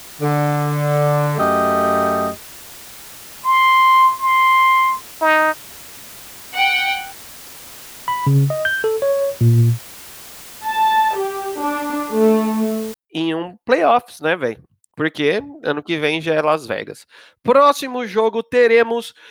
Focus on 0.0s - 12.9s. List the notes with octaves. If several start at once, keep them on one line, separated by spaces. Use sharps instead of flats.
D3
F#2 A3 G4 D#5
C6
C6
D#4
F#5 G5
B5
C#3
D#5
G6
A4
C#5
A#2
A5
G4
D4
A3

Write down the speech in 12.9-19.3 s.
em um playoffs, né, velho? Porque ano que vem já é Las Vegas. Próximo jogo teremos